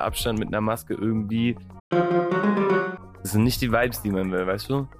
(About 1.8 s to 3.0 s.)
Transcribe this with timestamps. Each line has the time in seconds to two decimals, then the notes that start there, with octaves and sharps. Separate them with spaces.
1.92 F3
2.11 F3
2.31 F#3
2.43 G#3
2.57 G3
2.70 F#3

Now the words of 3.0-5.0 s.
das sind nicht die Vibes, die man will, weißt du?